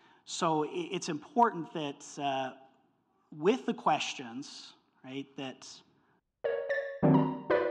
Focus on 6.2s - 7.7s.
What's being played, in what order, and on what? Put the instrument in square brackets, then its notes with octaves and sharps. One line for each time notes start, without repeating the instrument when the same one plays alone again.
[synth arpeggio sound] A#4 C#5
C#5 A6
D#3 F#3 G3 A#3 C4 D4
A#5
E4 F#4 B4 D5